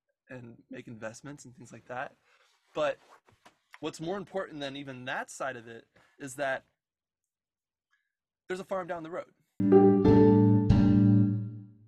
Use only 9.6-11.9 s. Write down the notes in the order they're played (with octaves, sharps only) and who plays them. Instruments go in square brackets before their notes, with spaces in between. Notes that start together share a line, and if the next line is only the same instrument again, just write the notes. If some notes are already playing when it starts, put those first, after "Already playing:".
Already playing: [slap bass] A2 G3 D4
[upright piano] G4
[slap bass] A2 G3 D4 [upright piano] A4
[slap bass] A2 G3 D4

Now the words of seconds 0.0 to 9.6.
and make investments and things like that. But what's more important than even that side of it is that there's a farm down the road